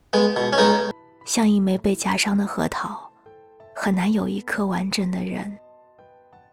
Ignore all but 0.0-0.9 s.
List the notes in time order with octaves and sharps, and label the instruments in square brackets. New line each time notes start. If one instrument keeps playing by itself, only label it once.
[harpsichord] G#3 B3
B2
C#4
G#3 B3 D#4